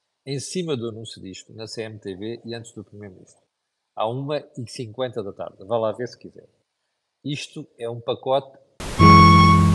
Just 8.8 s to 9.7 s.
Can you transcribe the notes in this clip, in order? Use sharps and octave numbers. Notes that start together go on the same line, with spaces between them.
F#2 E3 G#3 C#6